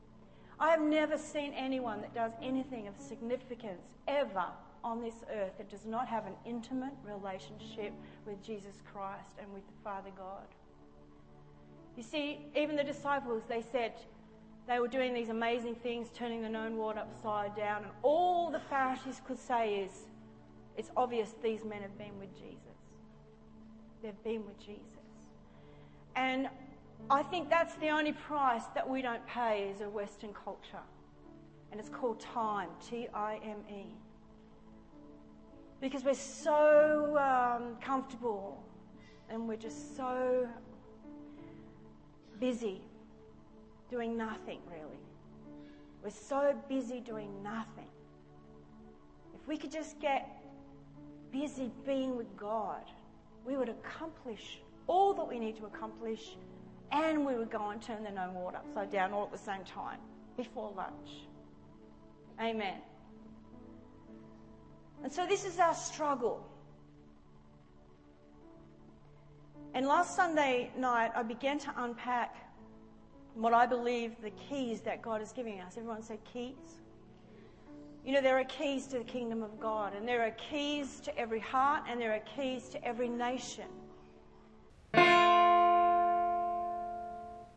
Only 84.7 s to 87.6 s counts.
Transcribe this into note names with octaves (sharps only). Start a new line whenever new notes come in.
A3 F4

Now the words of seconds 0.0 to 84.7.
I have never seen anyone that does anything of significance ever on this earth that does not have an intimate relationship with Jesus Christ and with the Father God. You see, even the disciples, they said they were doing these amazing things, turning the known world upside down, and all the Pharisees could say is, it's obvious these men have been with Jesus. They've been with Jesus. And I think that's the only price that we don't pay as a Western culture. And it's called time, T-I-M-E. Because we're so um, comfortable and we're just so busy doing nothing, really. We're so busy doing nothing. If we could just get busy being with God, we would accomplish all that we need to accomplish and we would go and turn the known world upside down all at the same time before lunch. Amen. And so this is our struggle. And last Sunday night, I began to unpack what I believe the keys that God is giving us. Everyone say keys. You know, there are keys to the kingdom of God, and there are keys to every heart, and there are keys to every nation.